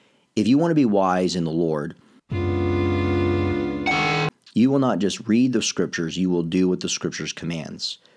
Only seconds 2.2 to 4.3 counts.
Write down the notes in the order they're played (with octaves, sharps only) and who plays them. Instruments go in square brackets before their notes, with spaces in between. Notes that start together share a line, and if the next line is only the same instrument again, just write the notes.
[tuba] C#2 [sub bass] F#2 [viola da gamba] B3 D4 F4
[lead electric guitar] D#3 F#5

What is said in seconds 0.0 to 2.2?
if you want to be wise in the Lord,